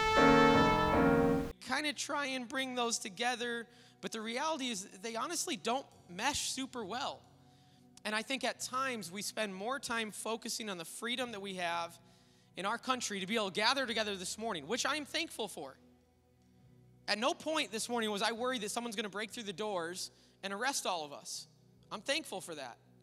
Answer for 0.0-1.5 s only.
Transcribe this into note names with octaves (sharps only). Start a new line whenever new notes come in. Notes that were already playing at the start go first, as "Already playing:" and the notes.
Already playing: A4
D#3 A#3 C#4
F1
F2 D#3 A#3 C#4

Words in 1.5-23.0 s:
kind of try and bring those together, but the reality is they honestly don't mesh super well. And I think at times we spend more time focusing on the freedom that we have in our country to be able to gather together this morning, which I am thankful for. At no point this morning was I worried that someone's going to break through the doors and arrest all of us. I'm thankful for that.